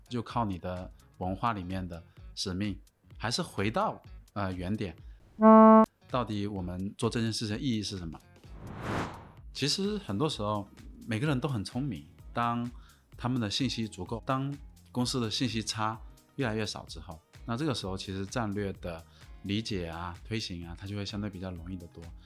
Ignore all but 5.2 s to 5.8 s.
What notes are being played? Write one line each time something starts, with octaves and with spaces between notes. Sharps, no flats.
A3